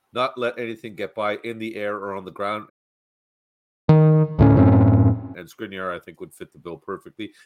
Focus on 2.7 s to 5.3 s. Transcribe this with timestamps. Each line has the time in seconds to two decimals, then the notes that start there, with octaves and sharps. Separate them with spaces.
3.89 D#3
4.39 D2 A2 C#4
4.56 F#2 A2 C4 C#4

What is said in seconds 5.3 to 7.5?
And Skriniar, I think, would fit the bill perfectly.